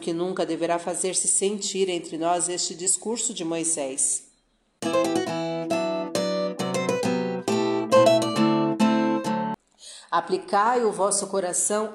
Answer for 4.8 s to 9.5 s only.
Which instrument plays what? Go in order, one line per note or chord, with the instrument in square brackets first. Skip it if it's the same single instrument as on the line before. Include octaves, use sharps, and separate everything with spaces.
[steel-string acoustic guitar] E3 B3 E4 D5
C5
G4
F#4
E3 B3 E4
F#3 B3 D4 E5
F#3 B3 D4 D5
C3 F#3 B3 D5
C5
B4
C3 F#3 B3 G4
B2 A3 E4 G4
B2 A3 E4 C5
E5
D5
D3 A3 C4 E4
D3 A3 C4 E4 C5
D3 F#3 A3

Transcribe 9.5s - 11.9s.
Aplicai o vosso coração